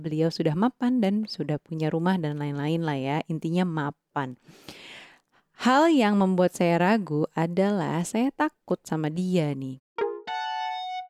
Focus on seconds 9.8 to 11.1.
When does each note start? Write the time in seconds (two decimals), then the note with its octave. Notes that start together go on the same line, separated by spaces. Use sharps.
9.98 F4 G#4 A#4
10.28 F#5 A5